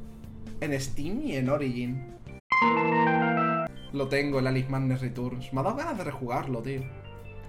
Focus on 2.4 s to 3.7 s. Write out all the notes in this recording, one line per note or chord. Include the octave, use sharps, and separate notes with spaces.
C6
E3 A#3 A#5
A5
A#5
G5
F5
E5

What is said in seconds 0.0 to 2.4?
En Steam y en Origin.